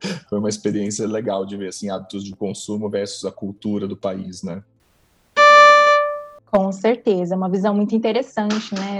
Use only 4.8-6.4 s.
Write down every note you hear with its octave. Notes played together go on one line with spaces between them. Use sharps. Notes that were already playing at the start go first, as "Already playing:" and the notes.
D5